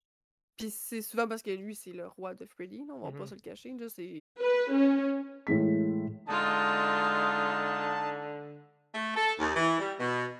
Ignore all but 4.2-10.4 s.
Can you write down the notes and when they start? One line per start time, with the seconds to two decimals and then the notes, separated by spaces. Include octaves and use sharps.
4.41 B4
4.74 C#4
5.47 A2 E3 G#3 B6
6.28 D3 G#3 D#4 F4 A5
8.95 A3
9.17 A4
9.40 D#2
9.56 E3
9.79 G3
10.00 B2